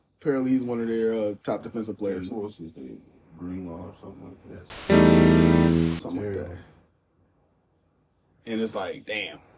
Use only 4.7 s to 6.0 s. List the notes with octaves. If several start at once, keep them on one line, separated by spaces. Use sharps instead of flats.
E2 G3 A3 D#4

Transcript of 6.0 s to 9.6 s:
Something like that. And it's like, damn,